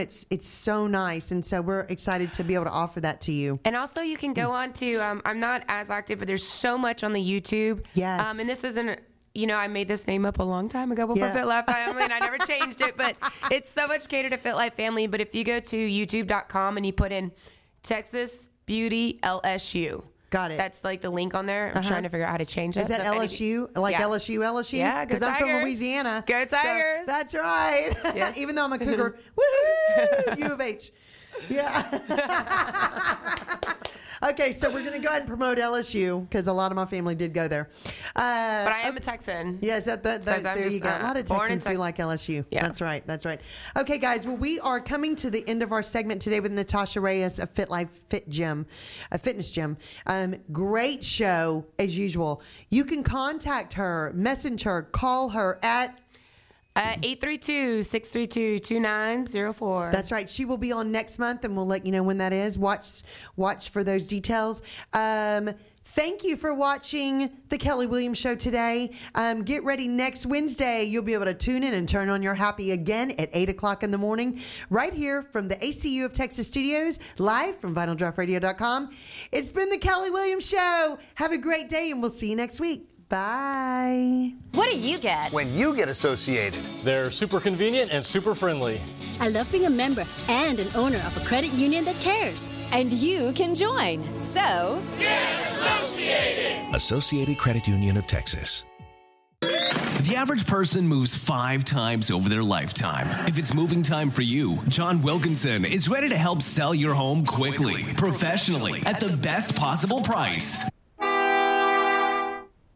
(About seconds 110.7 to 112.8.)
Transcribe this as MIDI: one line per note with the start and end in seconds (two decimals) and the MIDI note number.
111.01 112.40 56
111.01 112.40 59
111.01 112.40 64
111.01 112.40 67